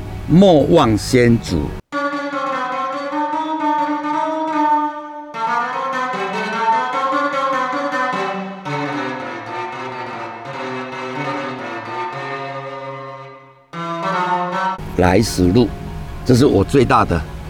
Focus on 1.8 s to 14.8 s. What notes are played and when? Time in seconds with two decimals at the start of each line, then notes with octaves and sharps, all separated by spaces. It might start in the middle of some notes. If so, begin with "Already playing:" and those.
1.92 C#4
2.13 C#4
2.32 C4
2.46 C4
2.52 B3
2.72 C4
2.92 C#4
3.12 D4
3.32 D#4
3.60 D4
3.78 C#4
3.86 D4
4.03 D4
4.13 D#4
4.47 D#4
4.52 D4
5.34 A3
5.47 A#3
5.60 B3
5.73 C4
5.93 B3
6.13 F#3
6.33 G#3
6.53 A3
6.72 B3
6.93 C4
7.12 C#4
7.33 C4
7.53 B3
7.72 C#4
7.92 B3
8.13 F#3
8.65 C#3
8.85 C3
8.92 B2
9.20 A2
9.46 A#2
9.72 B2
9.92 A#2
10.06 A#2
10.13 A2
10.45 C3
10.53 B2
10.92 B2
11.15 C#3
11.24 C3
11.33 B2
11.59 A2
11.85 A#2
12.12 C3
13.73 E3
14.03 F#3
14.12 F3
14.52 F#3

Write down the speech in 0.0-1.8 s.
莫忘先祖